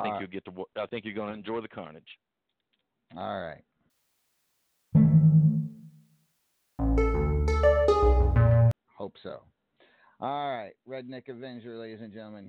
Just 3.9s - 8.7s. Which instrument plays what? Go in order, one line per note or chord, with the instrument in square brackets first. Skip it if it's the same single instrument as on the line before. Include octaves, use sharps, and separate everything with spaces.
[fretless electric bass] D#3 E3 A3
[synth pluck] A1
A4
D2
A4
D5
G#4
B1
F2
A#2
A#2